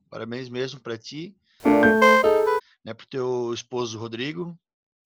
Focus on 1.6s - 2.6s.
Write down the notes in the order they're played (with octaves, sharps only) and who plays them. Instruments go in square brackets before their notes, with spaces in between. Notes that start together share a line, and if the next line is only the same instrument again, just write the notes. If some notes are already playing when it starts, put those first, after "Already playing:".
[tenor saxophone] A#2 [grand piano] A3 D4
[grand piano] A3 G6
[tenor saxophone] C5
[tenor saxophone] D#4 [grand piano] G#4 A4
[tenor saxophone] B4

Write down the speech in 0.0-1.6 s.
Parabéns mesmo para ti,